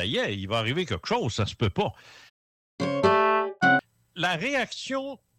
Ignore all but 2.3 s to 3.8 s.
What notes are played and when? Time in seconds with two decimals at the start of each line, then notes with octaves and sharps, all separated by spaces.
2.80 C#3 C5 C#5
3.03 A3 G4 D5 G#5
3.62 C#3 C4 E4 F#5